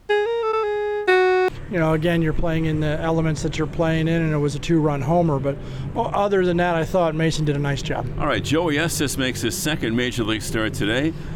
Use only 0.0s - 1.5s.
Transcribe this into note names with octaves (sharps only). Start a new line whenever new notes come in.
G#4
A#4
A4
A4
G#4
F#4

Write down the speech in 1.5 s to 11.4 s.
you know, again, you're playing in the elements that you're playing in, and it was a two-run homer. But other than that, I thought Mason did a nice job. All right, Joey Estes makes his second major league start today.